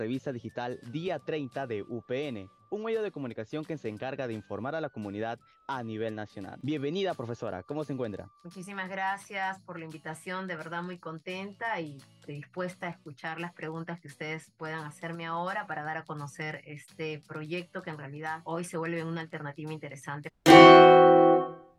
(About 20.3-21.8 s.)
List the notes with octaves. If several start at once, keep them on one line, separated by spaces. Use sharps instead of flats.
E3 C4 F#4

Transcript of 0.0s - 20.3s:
revista digital Día 30 de UPN, un medio de comunicación que se encarga de informar a la comunidad a nivel nacional. Bienvenida, profesora. ¿Cómo se encuentra? Muchísimas gracias por la invitación. De verdad muy contenta y dispuesta a escuchar las preguntas que ustedes puedan hacerme ahora para dar a conocer este proyecto que en realidad hoy se vuelve una alternativa interesante